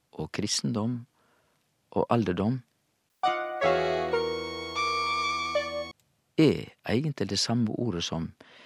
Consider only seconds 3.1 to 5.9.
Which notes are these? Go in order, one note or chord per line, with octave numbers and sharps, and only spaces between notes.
F4 D#5 F#5 D6
E2 F#4 G#4 C#5 E5 F5 B6
A#4 C#6
D6
D5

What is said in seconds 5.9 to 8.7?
er egentlig det samme ordet som